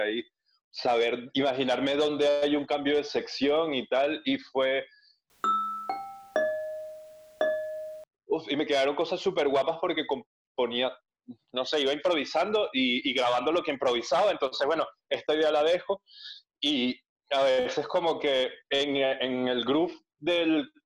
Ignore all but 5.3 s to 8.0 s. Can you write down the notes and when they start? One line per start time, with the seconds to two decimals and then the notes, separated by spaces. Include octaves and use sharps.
5.44 E6
5.89 G5
6.36 D#5
7.41 D#5